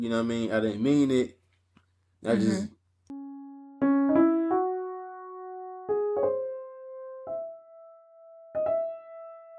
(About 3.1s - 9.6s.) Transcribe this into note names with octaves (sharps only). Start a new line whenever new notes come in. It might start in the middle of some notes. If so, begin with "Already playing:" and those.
Already playing: C#4
C#4
D#4
E4
F#4
G#4
C#5
C5
E5
D#5
E5